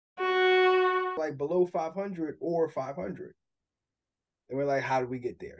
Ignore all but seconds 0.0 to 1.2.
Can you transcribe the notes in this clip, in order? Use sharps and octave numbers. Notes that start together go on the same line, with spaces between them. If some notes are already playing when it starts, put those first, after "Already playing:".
F#4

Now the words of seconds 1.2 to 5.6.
like below 500 or 500. And we're like, how did we get there?